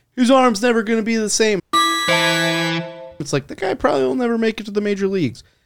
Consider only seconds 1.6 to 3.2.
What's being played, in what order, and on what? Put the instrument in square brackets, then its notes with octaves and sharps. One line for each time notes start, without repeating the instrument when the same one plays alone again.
[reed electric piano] E4 [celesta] D6 [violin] G#6 B6
[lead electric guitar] E3 [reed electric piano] C5 E5 A5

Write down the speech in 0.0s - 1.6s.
his arm's never going to be the same.